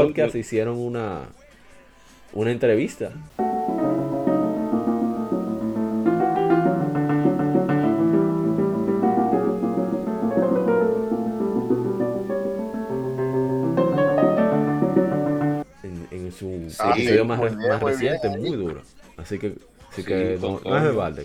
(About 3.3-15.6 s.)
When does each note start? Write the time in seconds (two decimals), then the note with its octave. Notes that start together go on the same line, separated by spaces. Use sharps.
3.39 A3 F#4
3.53 A3
3.68 F#3 E4
3.78 C#3 D#4
3.90 E4
3.98 C#3
4.12 C#3
4.27 F#3 D#4
4.42 A3
4.56 A3
4.72 A#2
4.87 A#2
5.01 A#2
5.17 A3
5.32 F#3
5.47 A2
5.61 A2
5.76 A3
5.90 A2
6.05 E3 F4
6.20 E3 F#4
6.35 E3 G4
6.50 E3 F4
6.65 F#3
6.80 D3
6.95 D3
7.09 D3
7.25 F#3
7.39 D3
7.55 F#3
7.69 D3
7.83 A2 E4
7.98 E3
8.13 G3
8.29 E3
8.43 A2
8.58 G3
8.73 A2
8.88 G3
9.02 A#2 F#4
9.17 A#2
9.32 F#3 G#4
9.47 F#3
9.62 A#2
9.77 F#3
9.92 F#3
10.07 A3
10.22 A#2
10.31 C#5
10.37 F#3
10.42 C5
10.51 F#3 B4
10.65 A#2 A#4
10.80 A3 A4
10.95 A3
11.11 A#2
11.26 A3
11.40 G3
11.56 B2
11.70 B2
11.85 G3
12.00 B2 D5
12.14 G3
12.29 G3 C#5
12.45 G3
12.59 A3
12.74 A3
12.89 C3
13.03 C3
13.18 C3
13.33 C3
13.48 C3
13.63 E3
13.77 F#3 C5
13.92 D3
13.98 C#5
14.08 D3
14.18 F#3 D#5
14.37 A3 D5
14.52 D3
14.67 D3
14.82 F#3
14.96 F#3
15.11 D3
15.26 D3
15.41 D3